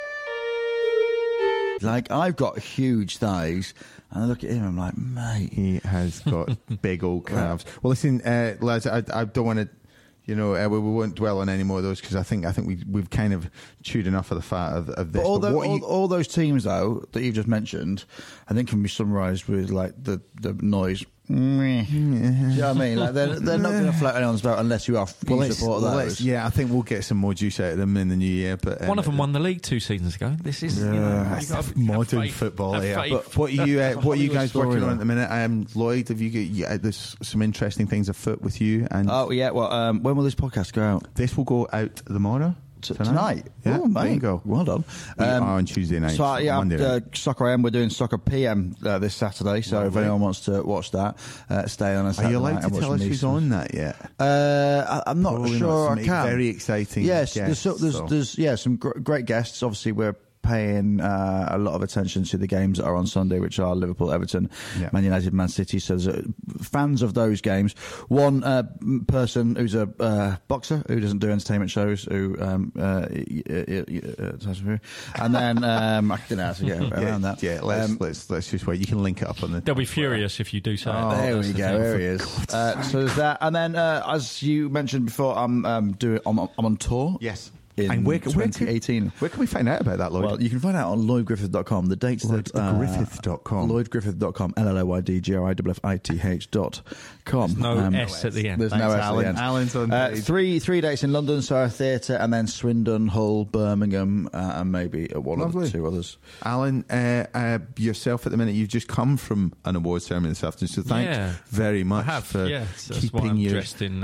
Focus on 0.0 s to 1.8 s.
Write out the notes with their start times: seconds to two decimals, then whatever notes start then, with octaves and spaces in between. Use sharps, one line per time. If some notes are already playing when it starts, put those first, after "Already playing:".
Already playing: D5
0.27 A#4
0.82 A4
1.39 G4 A4